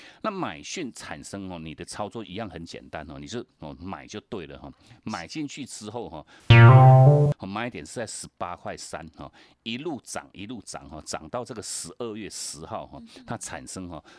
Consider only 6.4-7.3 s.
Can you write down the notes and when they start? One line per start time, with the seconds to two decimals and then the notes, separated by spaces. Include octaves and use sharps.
6.50 A#2
6.69 C3
7.06 D3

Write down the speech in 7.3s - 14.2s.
买点是在十八块三哈，一路涨一路涨哈，涨到这个十二月十号哈，它产生哈